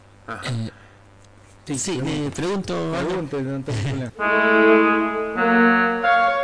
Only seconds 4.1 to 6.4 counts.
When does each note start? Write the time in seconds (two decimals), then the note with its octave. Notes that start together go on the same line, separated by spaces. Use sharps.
4.21 G#3 A3 E4
5.37 F#3 A#3
6.04 C#5 F5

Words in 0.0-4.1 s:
Ajá. Eh, sí, sí me pregunto. No